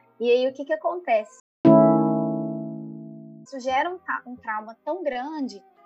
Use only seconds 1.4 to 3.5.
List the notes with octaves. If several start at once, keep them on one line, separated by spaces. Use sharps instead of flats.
D#3 A3 C#4 E4